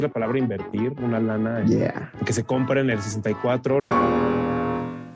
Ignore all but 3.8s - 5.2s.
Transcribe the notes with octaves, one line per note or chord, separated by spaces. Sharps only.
E1 A#2 G#3 G4 D5 C#6